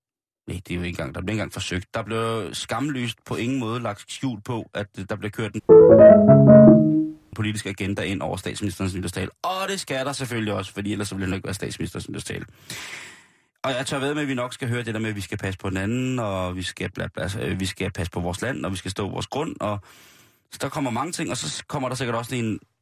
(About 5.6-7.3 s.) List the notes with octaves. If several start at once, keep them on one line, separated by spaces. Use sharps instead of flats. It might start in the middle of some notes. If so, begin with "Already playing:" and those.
E3 A4
B4
A2 C#5
D#5
G#3 E5
C#3 E5
A3 D#5
D#3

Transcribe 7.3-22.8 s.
politiske agenda ind over statsministerens nytårstale. Og det skal der selvfølgelig også, fordi ellers så ville det ikke være statsministerens nytårstale. Og jeg tør ved med, at vi nok skal høre det der med, at vi skal passe på den anden, og vi skal, bla, bla, altså, øh, vi skal passe på vores land, og vi skal stå på vores grund, og så der kommer mange ting, og så kommer der sikkert også en,